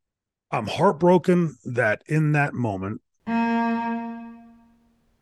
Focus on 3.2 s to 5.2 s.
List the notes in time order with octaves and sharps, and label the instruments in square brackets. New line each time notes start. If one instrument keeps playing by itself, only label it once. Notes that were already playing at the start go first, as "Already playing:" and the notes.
[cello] A#3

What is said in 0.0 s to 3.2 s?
I'm heartbroken that in that moment